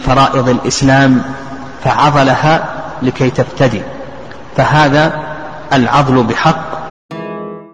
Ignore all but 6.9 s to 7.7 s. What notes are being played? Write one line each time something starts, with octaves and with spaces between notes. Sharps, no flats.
F2 D#3 E3 G#3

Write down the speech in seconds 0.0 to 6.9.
فرائض الإسلام فعضلها لكي تفتدي فهذا العضل بحق